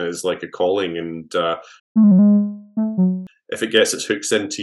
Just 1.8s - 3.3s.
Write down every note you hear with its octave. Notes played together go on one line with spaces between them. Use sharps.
A3
G#3
F#3
G#3
A3
F#3